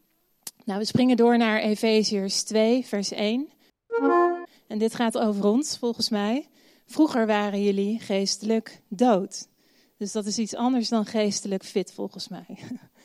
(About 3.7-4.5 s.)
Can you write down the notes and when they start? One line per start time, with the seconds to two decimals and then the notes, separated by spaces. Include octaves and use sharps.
3.93 A#4
4.00 C#4
4.07 F4